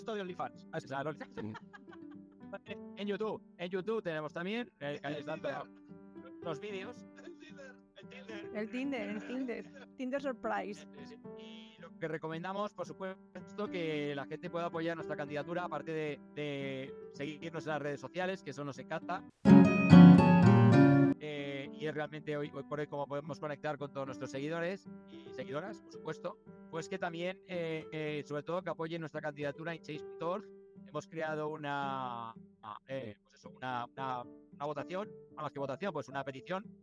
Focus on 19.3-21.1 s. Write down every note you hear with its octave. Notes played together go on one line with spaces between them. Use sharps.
C#3 F#3 G#3 C#4
D#5
D3 F3 B3 C#4
G#4 C#5 A5
A#2 G3
C#3 F4 D5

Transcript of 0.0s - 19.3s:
esto de OnlyFans. Claro. en YouTube. En YouTube tenemos también eh, los vídeos. El Tinder, el Tinder. Tinder Surprise. Y lo que recomendamos, por supuesto, que la gente pueda apoyar nuestra candidatura, aparte de, de seguirnos en las redes sociales, que eso nos encanta.